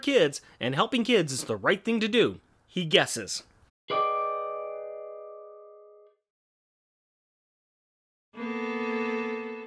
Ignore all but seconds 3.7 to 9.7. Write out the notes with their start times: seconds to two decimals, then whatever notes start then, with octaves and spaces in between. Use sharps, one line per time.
3.90 G#4 B4 D5 D#5 G5
8.35 A#3 B3 A4